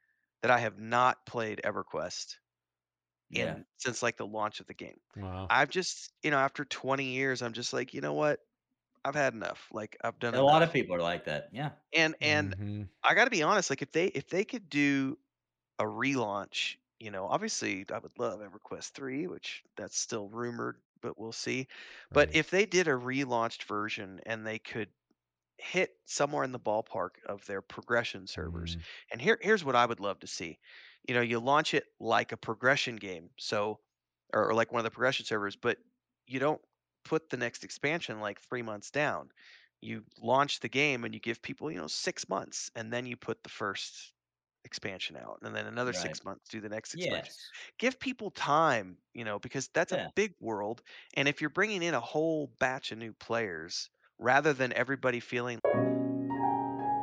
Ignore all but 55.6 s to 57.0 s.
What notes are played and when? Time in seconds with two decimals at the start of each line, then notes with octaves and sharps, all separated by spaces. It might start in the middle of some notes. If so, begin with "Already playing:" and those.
55.65 C#5
55.72 B2 G3 C#4 D#5
56.30 A#5
56.36 G#5
56.43 G5
56.79 G#5